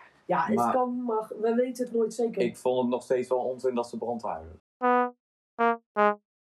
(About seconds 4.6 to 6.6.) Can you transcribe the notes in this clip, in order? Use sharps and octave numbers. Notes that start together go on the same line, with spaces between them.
B3
A#3
G#3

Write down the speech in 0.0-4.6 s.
Ja, het maar- kan, maar we weten het nooit zeker. Ik vond het nog steeds wel onzin dat ze brand houden.